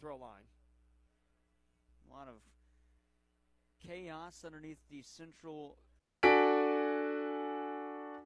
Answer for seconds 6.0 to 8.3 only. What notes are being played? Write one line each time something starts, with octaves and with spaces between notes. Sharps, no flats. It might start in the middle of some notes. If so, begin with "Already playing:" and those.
D4 F#4 A4 G#5 B6 D7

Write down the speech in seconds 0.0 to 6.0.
throw line. A lot of chaos underneath the central